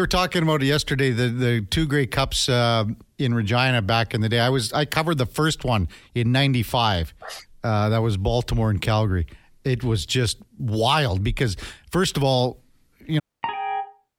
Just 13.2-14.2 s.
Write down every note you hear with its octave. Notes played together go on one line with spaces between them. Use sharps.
G#4 G5 A#5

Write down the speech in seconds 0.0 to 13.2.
were talking about it yesterday the the two Grey Cups uh, in Regina back in the day. I was I covered the first one in '95 uh, that was Baltimore and Calgary. It was just wild because, first of all, you